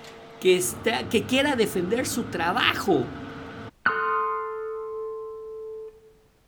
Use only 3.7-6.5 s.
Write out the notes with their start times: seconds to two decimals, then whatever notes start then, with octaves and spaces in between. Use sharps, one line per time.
3.86 A4 C6 D#6 F6 F#6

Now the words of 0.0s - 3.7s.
que, está, que quiera defender su trabajo.